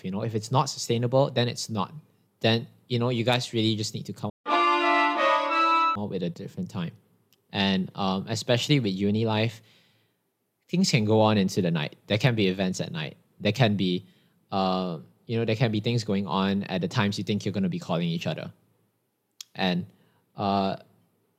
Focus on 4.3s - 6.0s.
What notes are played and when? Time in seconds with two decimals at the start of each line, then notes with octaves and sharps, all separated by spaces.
4.48 D4 F4 D6
4.81 E5
5.17 D4 E4 C#5 D#5
5.51 E4 E6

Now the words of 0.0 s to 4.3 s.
You know, if it's not sustainable, then it's not. Then you know, you guys really just need to come